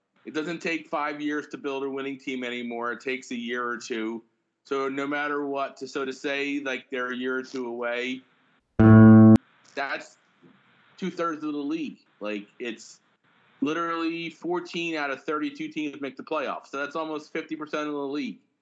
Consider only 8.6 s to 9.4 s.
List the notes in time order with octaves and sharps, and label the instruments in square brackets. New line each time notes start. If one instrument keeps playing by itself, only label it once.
[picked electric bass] A2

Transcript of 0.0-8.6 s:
It doesn't take five years to build a winning team anymore. It takes a year or two. So no matter what, to so to say like they're a year or two away,